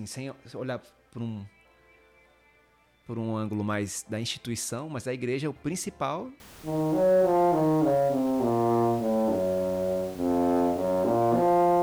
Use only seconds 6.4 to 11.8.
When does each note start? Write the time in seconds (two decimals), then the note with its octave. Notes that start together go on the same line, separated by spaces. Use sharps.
6.65 D#3
6.93 F#3
7.24 F3
7.53 D#3
7.82 C#3
8.11 C3
8.41 A#2
9.00 A2
9.29 F#2
10.17 F2
10.76 F#2
11.05 A#2
11.34 F3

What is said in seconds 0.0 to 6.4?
sem olhar por um por um ângulo mais da instituição, mas a igreja é o principal,